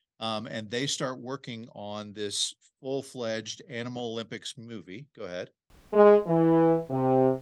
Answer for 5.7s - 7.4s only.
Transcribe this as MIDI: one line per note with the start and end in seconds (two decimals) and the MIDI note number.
5.93 6.14 56
6.27 6.76 52
6.89 7.30 48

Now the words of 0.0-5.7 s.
um, and they start working on this full fledged Animal Olympics movie. Go ahead.